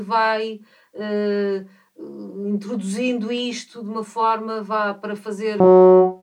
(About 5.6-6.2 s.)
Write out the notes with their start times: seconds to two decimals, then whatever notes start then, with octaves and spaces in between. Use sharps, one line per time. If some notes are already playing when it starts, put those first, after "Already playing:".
Already playing: F#3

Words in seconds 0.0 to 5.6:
vai uh, introduzindo isto de uma forma vá para fazer